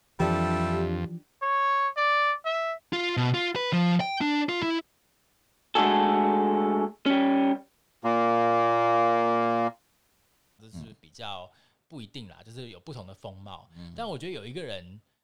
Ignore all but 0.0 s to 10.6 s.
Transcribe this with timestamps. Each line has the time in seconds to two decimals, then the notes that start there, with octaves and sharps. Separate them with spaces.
0.20 F2 E3 F3 G3 D4 G4 A4 E5
1.42 C#5
1.97 D5
2.45 E5
2.93 F4
3.17 B2
3.34 F4
3.56 B4
3.73 F3
4.00 G5
4.21 D4
4.49 F4
4.63 E4
5.75 G#3 A3 D4 F#4 G#4 A4
7.06 G3 C#4
8.04 A#2 A#3